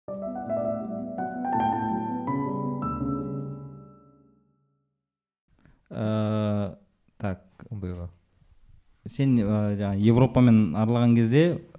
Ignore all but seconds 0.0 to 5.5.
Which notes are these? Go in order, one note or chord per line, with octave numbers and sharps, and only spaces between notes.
G3 D5
E5
B3
F#5
A2 E5
D5
A2 E5
G3
B3
F#3 F#5
B3
G5
A2 A5
G5
A2 A5
F#3
B3
C#3 B5
G3
B3
D2 E6
C#3
G3